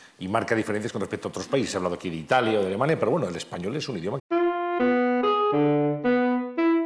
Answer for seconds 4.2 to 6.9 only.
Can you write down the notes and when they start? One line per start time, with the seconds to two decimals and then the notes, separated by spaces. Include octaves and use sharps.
4.32 F4
4.80 B3
5.23 G#4
5.52 D3
6.04 B3
6.58 E4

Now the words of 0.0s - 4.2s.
y, marca diferencias con respecto a otros países. He hablado aquí de Italia o de Alemania, pero bueno, el español es un idioma